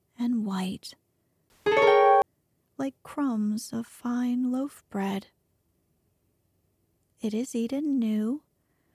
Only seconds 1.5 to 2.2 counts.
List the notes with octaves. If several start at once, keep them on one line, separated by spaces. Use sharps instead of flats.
G#4
A4
C#5
A#4
G5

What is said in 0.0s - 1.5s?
and white,